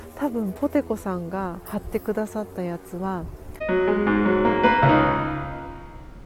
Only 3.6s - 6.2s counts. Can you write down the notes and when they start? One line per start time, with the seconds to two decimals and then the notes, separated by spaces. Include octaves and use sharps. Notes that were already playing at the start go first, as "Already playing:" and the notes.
Already playing: D#5
3.69 F#3
3.88 G#3
4.07 G#2
4.26 F#3
4.45 A#3
4.63 A#3 B4
4.82 C#2
4.89 D#4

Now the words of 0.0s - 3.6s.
多分ポテコさんが貼ってくださったやつは